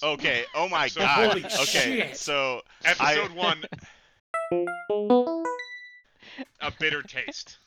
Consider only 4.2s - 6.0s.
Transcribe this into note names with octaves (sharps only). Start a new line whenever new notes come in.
E5
F3
F5
G#3
B3
E4
B4
B6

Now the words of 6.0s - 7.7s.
A Bitter Taste.